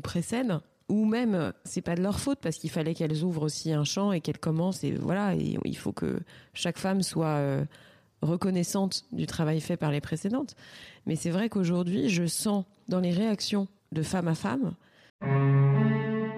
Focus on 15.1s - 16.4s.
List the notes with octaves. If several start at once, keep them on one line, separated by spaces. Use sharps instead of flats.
C#3
A3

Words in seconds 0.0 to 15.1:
précède ou même c'est pas de leur faute parce qu'il fallait qu'elles ouvrent aussi un champ et qu'elles commencent et voilà et il faut que chaque femme soit euh, reconnaissante du travail fait par les précédentes. Mais c'est vrai qu'aujourd'hui, je sens dans les réactions de femme à femme